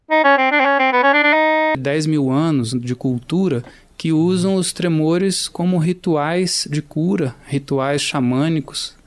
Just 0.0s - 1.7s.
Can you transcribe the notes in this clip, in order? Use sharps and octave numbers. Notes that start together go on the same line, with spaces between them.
D#4
C#4
C4
D4
C4
C#4
C4
B3
C#4
D4
D4
D#4